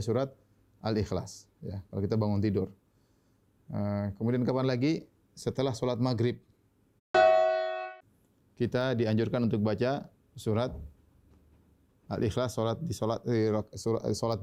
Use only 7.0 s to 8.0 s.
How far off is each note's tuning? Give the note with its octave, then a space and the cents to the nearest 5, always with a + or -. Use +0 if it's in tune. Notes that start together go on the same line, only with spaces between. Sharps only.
F#4 +0 E5 -45